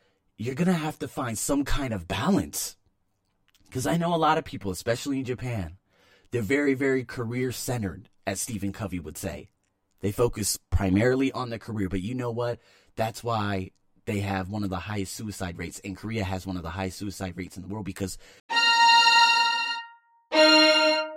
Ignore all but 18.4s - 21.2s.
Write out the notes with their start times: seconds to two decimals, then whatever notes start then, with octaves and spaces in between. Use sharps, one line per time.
18.52 A#5 F6
20.34 D#4 F6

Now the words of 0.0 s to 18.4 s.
you're going to have to find some kind of balance. Cause I know a lot of people, especially in Japan, they're very, very career centered, as Stephen Covey would say. They focus primarily on their career, but you know what? That's why they have one of the highest suicide rates and Korea has one of the highest suicide rates in the world because